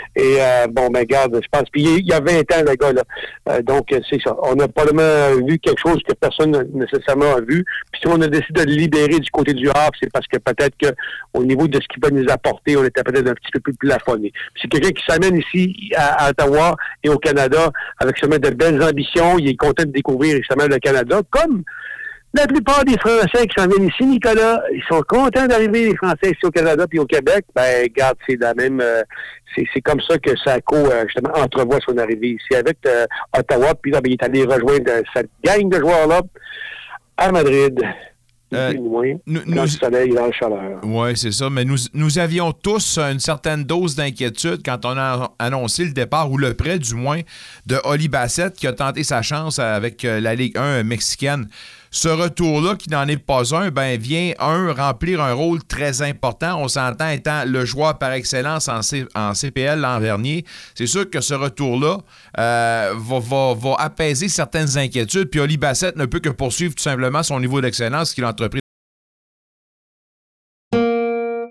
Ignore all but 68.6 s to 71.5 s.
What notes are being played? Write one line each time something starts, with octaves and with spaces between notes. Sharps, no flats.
A#3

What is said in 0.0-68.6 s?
et euh, bon, ben, regarde, je pense, puis il y a 20 ans, le gars, là, Euh, donc, c'est ça. On a probablement vu quelque chose que personne n'a nécessairement a vu, puis si on a décidé de le libérer du côté du Havre, c'est parce que peut-être que au niveau de ce qu'il va nous apporter, on était peut-être un petit peu plus plafonné. C'est quelqu'un qui s'amène ici à, Ottawa et au Canada avec justement de belles ambitions. Il est content de découvrir justement le Canada, comme la plupart des Français qui s'en viennent ici, Nicolas, ils sont contents d'arriver, les Français ici au Canada puis au Québec. Ben, regarde, c'est la même, euh, c'est, comme ça que Saco, euh, justement, entrevoit son arrivée ici avec euh, Ottawa. Puis là, ben, il est allé rejoindre cette gang de joueurs-là à Madrid. Dans le soleil, dans la chaleur. Oui, c'est ça. Mais nous, nous avions tous une certaine dose d'inquiétude quand on a annoncé le départ, ou le prêt du moins, de Oli Bassett qui a tenté sa chance avec euh, la Ligue 1 mexicaine. Ce retour-là, qui n'en est pas un, ben vient, un, remplir un rôle très important. On s'entend étant le joueur par excellence en, CPL l'an dernier. C'est sûr que ce retour-là euh, va, apaiser certaines inquiétudes. Puis Oli Bassett ne peut que poursuivre tout simplement son niveau d'excellence qu'il a entrepris